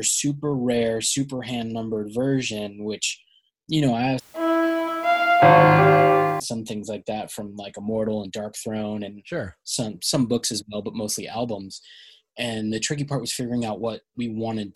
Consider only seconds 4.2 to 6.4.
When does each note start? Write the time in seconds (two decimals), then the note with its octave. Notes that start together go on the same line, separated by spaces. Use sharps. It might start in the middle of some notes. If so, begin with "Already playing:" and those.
4.36 E4
5.04 F5
5.42 G#1 F4
5.78 G4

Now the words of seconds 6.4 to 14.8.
some things like that from like Immortal and Darkthrone and sure some some books as well, but mostly albums. And the tricky part was figuring out what we wanted